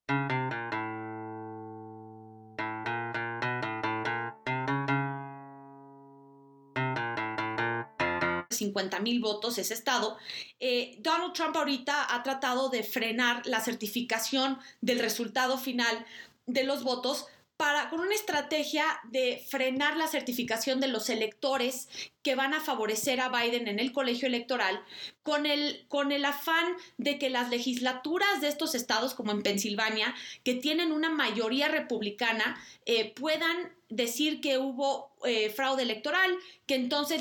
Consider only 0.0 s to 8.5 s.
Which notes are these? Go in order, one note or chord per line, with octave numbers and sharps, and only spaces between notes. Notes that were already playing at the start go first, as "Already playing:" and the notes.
C#3
C3
A#2
A2
A2
A#2
A#2
B2
A2
A2
A#2
C3
C#3
C#3
C3
A#2
A2
A2
A#2
F2 F3
F2 F3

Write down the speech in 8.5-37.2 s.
50 mil votos, ese estado, eh, Donald Trump ahorita ha tratado de frenar la certificación del resultado final de los votos para, con una estrategia de frenar la certificación de los electores que van a favorecer a Biden en el colegio electoral, con el, con el afán de que las legislaturas de estos estados, como en Pensilvania, que tienen una mayoría republicana, eh, puedan decir que hubo eh, fraude electoral, que entonces